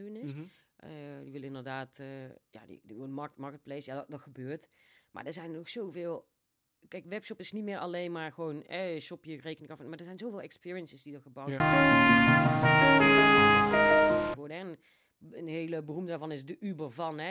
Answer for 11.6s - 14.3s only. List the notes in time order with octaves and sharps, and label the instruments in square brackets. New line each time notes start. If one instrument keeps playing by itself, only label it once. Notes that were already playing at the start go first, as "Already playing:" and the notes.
Already playing: [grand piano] D#3 [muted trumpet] F4
[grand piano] C#4
A#2
A#2
D#3
D#3
[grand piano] D#3 [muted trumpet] A#4
[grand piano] C#4
[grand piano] G#3 [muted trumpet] G#4
[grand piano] G#3
G#2
G#2
[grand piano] D#4 [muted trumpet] A#4
[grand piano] D#4
F3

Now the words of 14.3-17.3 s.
worden. En een hele beroemde daarvan is de Uber van. Hè.